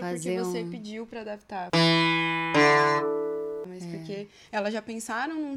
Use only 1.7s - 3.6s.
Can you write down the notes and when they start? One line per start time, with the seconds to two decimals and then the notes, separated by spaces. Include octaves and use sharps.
1.73 E3
2.54 D3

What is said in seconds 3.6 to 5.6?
mas porque elas já pensaram num